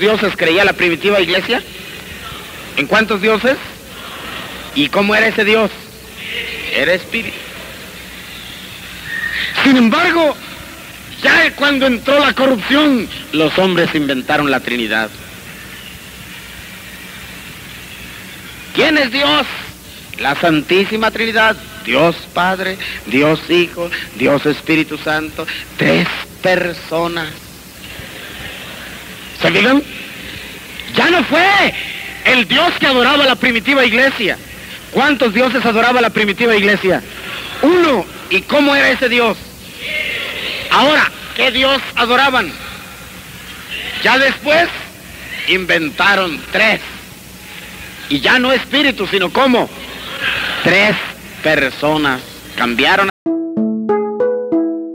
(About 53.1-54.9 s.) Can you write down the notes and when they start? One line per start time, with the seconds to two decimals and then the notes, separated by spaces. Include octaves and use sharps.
53.26 E4
53.57 A3
53.89 G#4
54.20 B4
54.52 E4